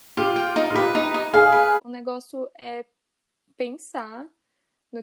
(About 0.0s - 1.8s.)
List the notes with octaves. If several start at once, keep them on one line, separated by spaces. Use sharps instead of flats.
F4 G4
G5
D#4
F4
G4 B4
D#4
D#4
G#4 F5
B4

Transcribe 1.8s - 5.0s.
O negócio é pensar no